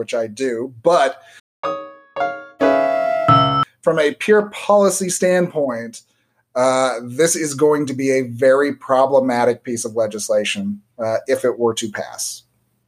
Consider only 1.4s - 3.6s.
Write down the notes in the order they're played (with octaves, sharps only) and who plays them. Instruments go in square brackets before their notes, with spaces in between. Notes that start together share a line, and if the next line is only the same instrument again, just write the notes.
[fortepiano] C#5 D#6
C#5 F5
[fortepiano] C#4 G#4 B4 [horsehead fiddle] E5 F5
[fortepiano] C#2 [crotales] E6